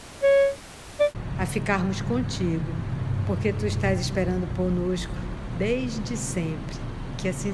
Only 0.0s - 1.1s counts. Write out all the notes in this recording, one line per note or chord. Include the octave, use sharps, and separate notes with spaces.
C#5
D5